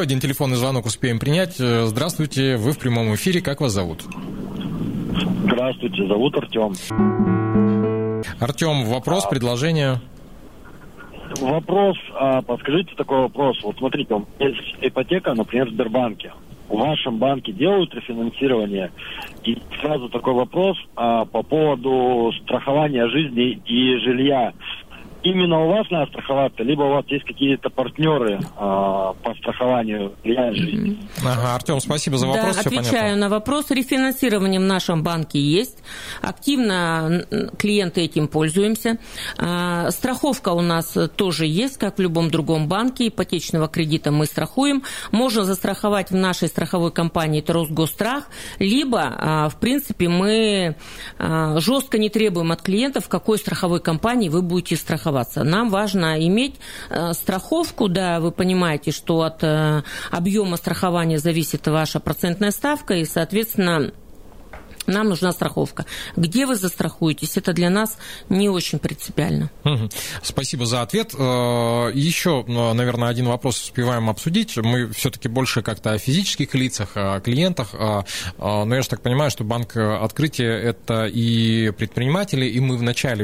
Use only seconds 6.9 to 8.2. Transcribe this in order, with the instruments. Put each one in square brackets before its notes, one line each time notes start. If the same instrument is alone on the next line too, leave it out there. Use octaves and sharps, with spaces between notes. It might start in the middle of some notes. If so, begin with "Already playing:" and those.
Already playing: [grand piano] A2 D4
[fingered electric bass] G#3 [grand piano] F#4
[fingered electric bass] G#3
[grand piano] A2 [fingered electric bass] F#3
[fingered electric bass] G#3 [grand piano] A3
[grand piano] A3